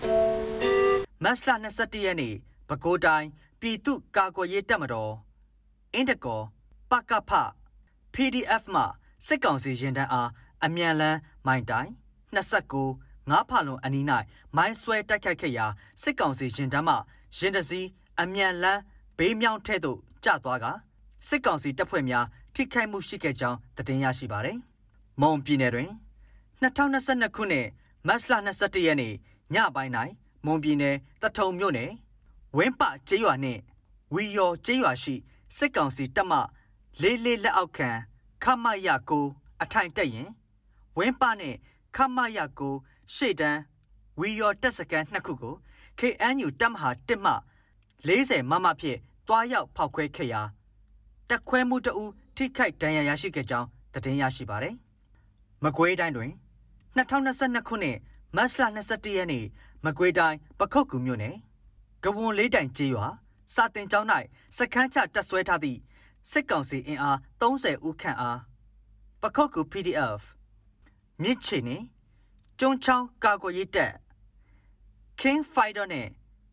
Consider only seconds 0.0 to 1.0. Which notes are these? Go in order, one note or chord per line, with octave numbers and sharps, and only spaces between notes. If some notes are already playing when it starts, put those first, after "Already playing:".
F#3 A3
B3 G4 A#5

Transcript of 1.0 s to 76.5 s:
မတ်လ22ရက်နေ့ ပဲခူးတိုင်းပြည်သူ့ကာကွယ်ရေးတပ်မတော်အင်တကောပကဖ PDF မှ စစ်ကောင်စီရင်တန်းအားအမြန်လန်းမိုင်းတိုင်း 29ငါးဖာလွန်အနီး၌ မိုင်းဆွဲတိုက်ခိုက်ခဲ့ရာစစ်ကောင်စီရင်တန်းမှရင်တစည်းအမြန်လန်းဘေးမြောင်းထဲသို့ကျသွားကစစ်ကောင်စီတပ်ဖွဲ့များထိခိုက်မှုရှိခဲ့ကြောင်းသတင်းရရှိပါတယ်။မွန်ပြည်နယ်တွင် 2022ခုနှစ် မတ်လ22ရက်နေ့ ညပိုင်း၌မွန်ပြည်နယ်တထုံမြို့နယ်ဝင်းပကျေးရွာနှင့်ဝီယော်ကျေးရွာရှိစစ်ကောင်စီတပ်မှလေးလေးလက်အောက်ခံခမရကိုအထိုင်တက်ရင်ဝင်းပနဲ့ခမရကိုရှေ့တန်းဝီယော်တက်စကန်နှစ်ခုကို KNU တပ်မဟာ1မှ 40မမဖြင့် တွားရောက်ဖောက်ခွဲခဲ့ရာတက်ခွဲမှုတအူထိခိုက်ဒဏ်ရာရရှိခဲ့ကြောင်းသတင်းရရှိပါတယ်။မကွေးတိုင်းတွင် 2022ခုနှစ် မတ်လ22ရက်နေ့ မကွေးတိုင်းပခုတ်ကူမြို့နယ်ကဝွန်လေးတိုင်ကျေးရွာစာတင်ကျောင်း၌စခန်းချတက်ဆွဲထားသည့် စစ်ကောင်စီအင်အား30ဦးခန့်အား ပခုတ်ကူ PDF မြစ်ချီနေကျွန်းချောင်းကာကွယ်ရေးတပ် King Fighter နဲ့